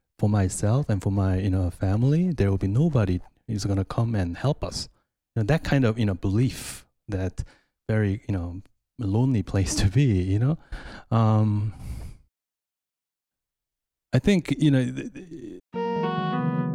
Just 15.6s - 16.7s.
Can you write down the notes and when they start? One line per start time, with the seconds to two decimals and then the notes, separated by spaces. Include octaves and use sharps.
15.74 F#3 A#3 A#4
15.85 A#3
15.96 E3 G#3
16.03 F#4
16.18 D#3 F#3
16.33 B3
16.39 C#3 E3
16.53 F#3